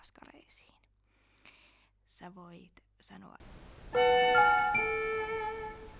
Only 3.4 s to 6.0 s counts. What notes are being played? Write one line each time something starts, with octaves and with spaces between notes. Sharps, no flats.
B4 F#5 A5
G#5 F6
A4 D7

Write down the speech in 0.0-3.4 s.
askareisiin. Sä voit sanoa